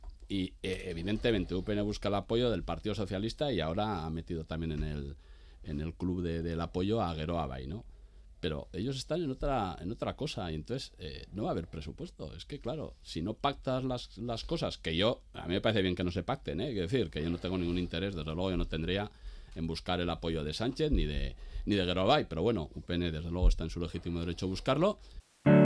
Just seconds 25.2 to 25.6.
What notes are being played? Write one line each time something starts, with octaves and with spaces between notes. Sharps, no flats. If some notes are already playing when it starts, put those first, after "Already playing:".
D3 F#3 A3 D4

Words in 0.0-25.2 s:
Y eh, evidentemente UPN busca el apoyo del Partido Socialista y ahora ha metido también en el, en el club de- del apoyo a Gueroa Bay, ¿no? Pero ellos están en otra, en otra cosa y entonces eh, no va a haber presupuesto. Es que, claro, si no pactas las, las cosas, que yo, a mí me parece bien que no se pacten, ¿eh? Quiero decir, que yo no tengo ningún interés, desde luego yo no tendría en buscar el apoyo de Sánchez ni de, ni de pero bueno, UPN desde luego está en su legítimo derecho a buscarlo,